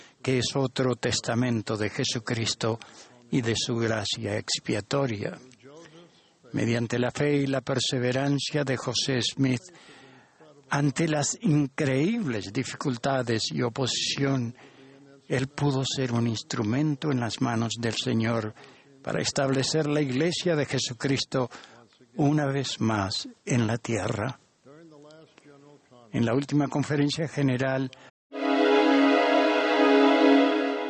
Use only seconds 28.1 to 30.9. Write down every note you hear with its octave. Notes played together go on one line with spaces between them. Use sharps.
C#4 D#4 G#4 B4 E5 F5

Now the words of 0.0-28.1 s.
que es otro testamento de Jesucristo y de su gracia expiatoria. Mediante la fe y la perseverancia de José Smith, ante las increíbles dificultades y oposición, él pudo ser un instrumento en las manos del Señor para establecer la iglesia de Jesucristo una vez más en la tierra. En la última conferencia general